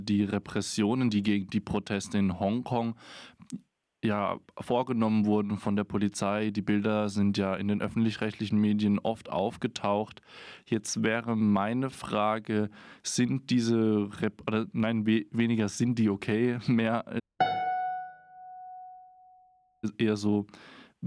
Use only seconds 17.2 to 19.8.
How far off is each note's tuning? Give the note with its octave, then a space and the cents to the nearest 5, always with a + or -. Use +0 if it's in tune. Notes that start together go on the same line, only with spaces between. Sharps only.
F#5 -5